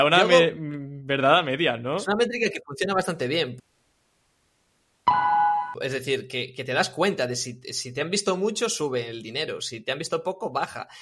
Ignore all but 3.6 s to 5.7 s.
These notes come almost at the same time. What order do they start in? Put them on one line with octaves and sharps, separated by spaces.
B5 G#5 F#6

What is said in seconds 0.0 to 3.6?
a una Yo me- verdad a medias, ¿no? Es una métrica que funciona bastante bien.